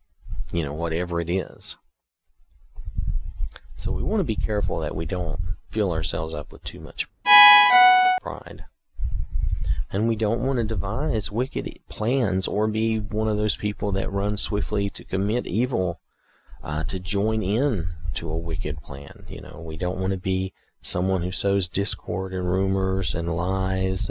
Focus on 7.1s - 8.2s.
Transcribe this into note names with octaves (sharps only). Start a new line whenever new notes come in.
G#5 B5
F#5